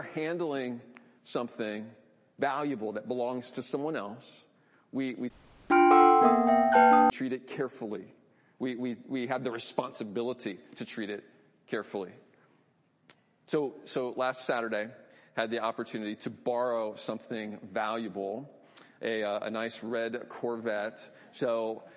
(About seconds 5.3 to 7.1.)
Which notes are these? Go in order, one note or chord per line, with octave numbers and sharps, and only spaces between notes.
D4 F4 G5 C6 F6 D7
A4 F#5 G5 C6 D6 E6
A#3 B3 A#4 E5 F#5 D#6
E5 G5
A#3 B4 G5 A5 F#6 G6
D4 D#6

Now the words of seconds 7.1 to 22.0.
treat it carefully. We, we, we have the responsibility to treat it carefully. So, so last Saturday, had the opportunity to borrow something valuable a, uh, a nice red Corvette. So